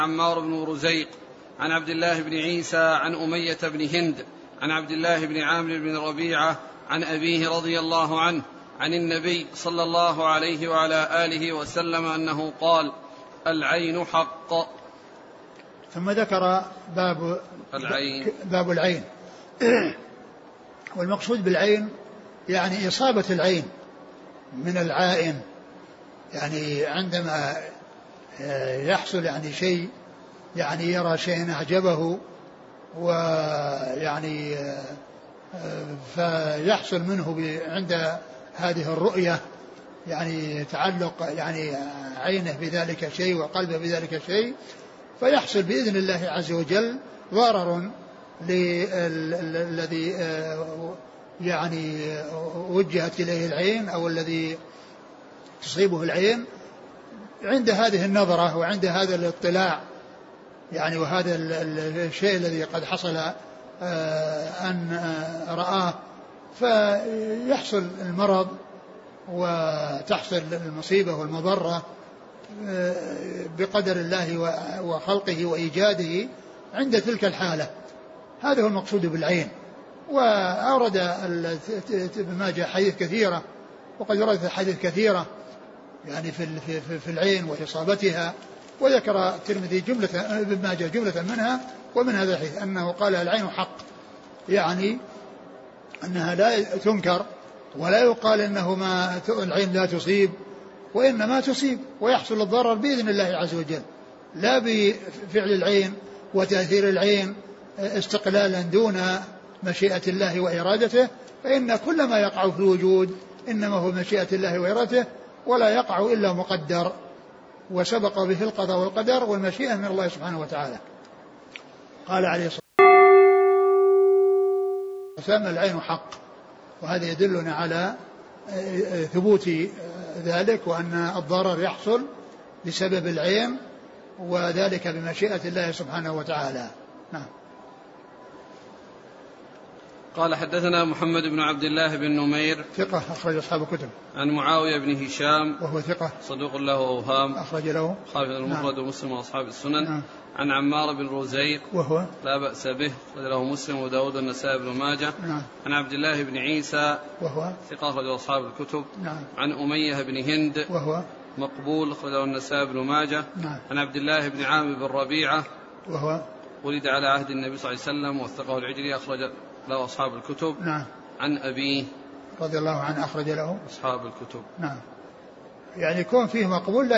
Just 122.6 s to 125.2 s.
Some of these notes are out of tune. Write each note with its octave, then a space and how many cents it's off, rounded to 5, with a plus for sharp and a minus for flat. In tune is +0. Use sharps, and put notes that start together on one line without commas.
G4 -15 F#5 -30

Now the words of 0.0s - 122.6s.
عمار بن رزيق عن عبد الله بن عيسى عن أمية بن هند عن عبد الله بن عامر بن ربيعة عن أبيه رضي الله عنه عن النبي صلى الله عليه وعلى آله وسلم أنه قال العين حق. ثم ذكر باب العين. باب العين. والمقصود بالعين يعني إصابة العين من العائن. يعني عندما يحصل يعني شيء يعني يرى شيئا أعجبه ويعني فيحصل منه عند هذه الرؤية يعني تعلق يعني عينه بذلك شيء وقلبه بذلك شيء فيحصل بإذن الله عز وجل ضرر للذي يعني وجهت إليه العين أو الذي تصيبه العين. عند هذه النظرة وعند هذا الاطلاع يعني وهذا الشيء الذي قد حصل آه، أن آه، رآه فيحصل المرض وتحصل المصيبة والمضرة آه، بقدر الله وخلقه وإيجاده عند تلك الحالة. هذا هو المقصود بالعين. وأورد ابن ماجه حديث كثيرة وقد وردت حديث كثيرة يعني في في في العين وإصابتها وذكر الترمذي جملة ابن ماجه جملة منها ومن هذا الحديث أنه قال العين حق يعني أنها لا تنكر ولا يقال أنه ما العين لا تصيب وإنما تصيب ويحصل الضرر بإذن الله عز وجل لا بفعل العين وتأثير العين استقلالا دون مشيئة الله وإرادته فإن كل ما يقع في الوجود إنما هو مشيئة الله وإرادته ولا يقع إلا مقدر. وسبق به القضاء والقدر والمشيئة من الله سبحانه وتعالى. قال عليه الصلاة